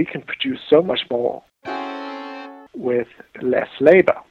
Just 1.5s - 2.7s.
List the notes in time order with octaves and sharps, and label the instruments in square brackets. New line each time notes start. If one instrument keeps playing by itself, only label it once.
[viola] C#4 [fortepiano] E4 F#4 G#4 [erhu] A4 [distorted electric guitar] C5 G5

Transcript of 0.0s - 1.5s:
can produce so much more